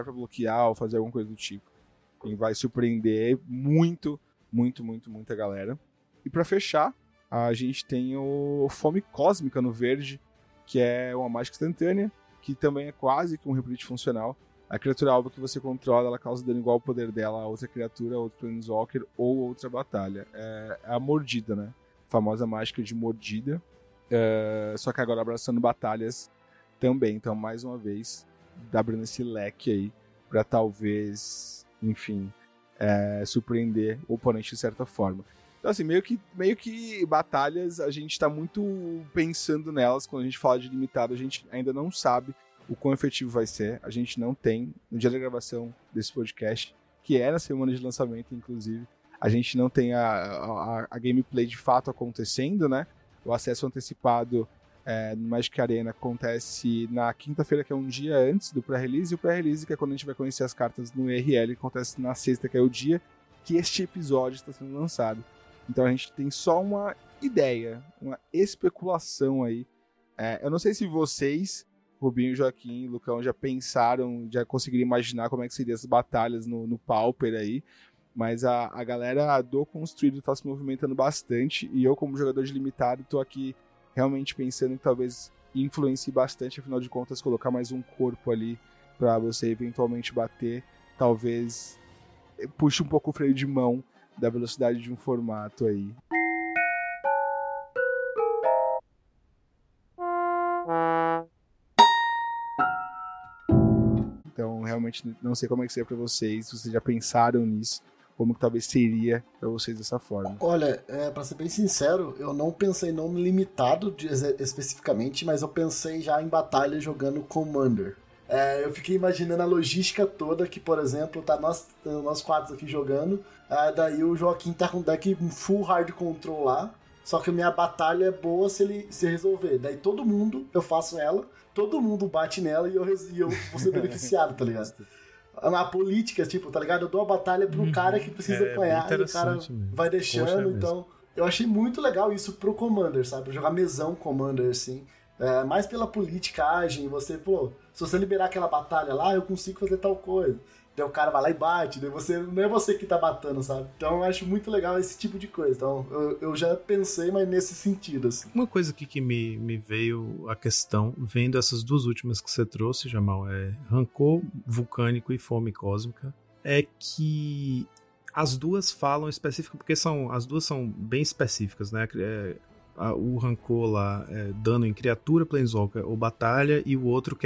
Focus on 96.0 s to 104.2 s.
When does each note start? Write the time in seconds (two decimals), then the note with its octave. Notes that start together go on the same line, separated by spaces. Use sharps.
96.11 E4 F#5 A#6 C7
96.56 F5 F#6 A#6 C#7 D#7
97.04 C#5 G#5 A5 F#6
97.76 B4 C5 F#6
98.16 A4 A#4 G#5
98.43 C5 D#5 E5 G#5 A#5
100.01 F4
100.67 E3
101.79 A#5
102.59 F#5 E6 F6
103.49 E1 A1 E4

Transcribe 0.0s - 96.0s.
para bloquear ou fazer alguma coisa do tipo. E vai surpreender muito, muito, muito, muita galera. E para fechar, a gente tem o Fome Cósmica no verde, que é uma mágica instantânea que também é quase que um reprint funcional. A criatura alvo que você controla, ela causa dano igual ao poder dela a outra criatura, outro Planeswalker ou outra batalha. É, é a mordida, né? A famosa mágica de mordida. É, só que agora abraçando batalhas também. Então, mais uma vez, abrindo esse leque aí para talvez, enfim, é, surpreender o oponente de certa forma. Então, assim, meio que, meio que batalhas, a gente tá muito pensando nelas. Quando a gente fala de limitado, a gente ainda não sabe o quão efetivo vai ser. A gente não tem, no dia da gravação desse podcast, que é na semana de lançamento, inclusive, a gente não tem a, a, a gameplay de fato acontecendo, né? O acesso antecipado é, no Magic Arena acontece na quinta-feira, que é um dia antes do pré-release, e o pré-release, que é quando a gente vai conhecer as cartas no IRL, acontece na sexta, que é o dia que este episódio está sendo lançado. Então a gente tem só uma ideia, uma especulação aí É, eu não sei se vocês, Rubinho, Joaquim e Lucão, já pensaram, já conseguiram imaginar como é que seriam as batalhas no, no Pauper aí. Mas a, a galera do construído tá se movimentando bastante. E eu, como jogador de limitado, tô aqui realmente pensando que talvez influencie bastante, afinal de contas, colocar mais um corpo ali para você eventualmente bater. Talvez puxe um pouco o freio de mão da velocidade de um formato aí.